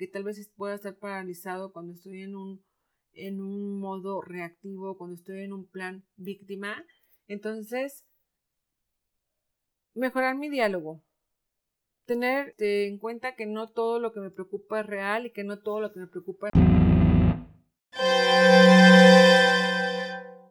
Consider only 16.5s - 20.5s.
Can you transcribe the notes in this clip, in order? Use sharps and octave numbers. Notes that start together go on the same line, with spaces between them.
G#1 E2 F#3 B3
F#3 B4 C5 G5 G6 A6